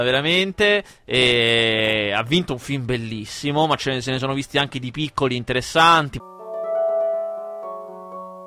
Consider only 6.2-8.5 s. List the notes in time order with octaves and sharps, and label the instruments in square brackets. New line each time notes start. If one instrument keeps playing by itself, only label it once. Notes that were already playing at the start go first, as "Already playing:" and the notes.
Already playing: [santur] F#3 D5
A3
D5
G#3 E5
F#5
G#3 E5
D5
G#3
G#3
F#3 C#5
F#3
F#3 C#5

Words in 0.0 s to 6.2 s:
veramente. E ha vinto un film bellissimo, ma ce ne, se ne sono visti anche di piccoli interessanti.